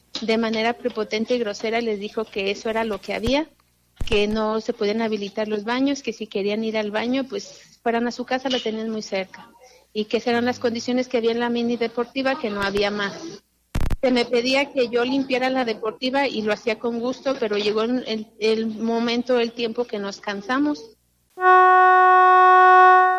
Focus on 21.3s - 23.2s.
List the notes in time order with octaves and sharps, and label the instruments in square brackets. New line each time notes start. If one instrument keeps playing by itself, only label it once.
[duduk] F#4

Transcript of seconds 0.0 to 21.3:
de manera prepotente y grosera les dijo que eso era lo que había, que no se podían habilitar los baños, que si querían ir al baño pues fueran a su casa la tenían muy cerca y que eran las condiciones que había en la mini deportiva que no había más se me pedía que yo limpiara la deportiva y lo hacía con gusto, pero llegó el, el momento, el tiempo que nos cansamos.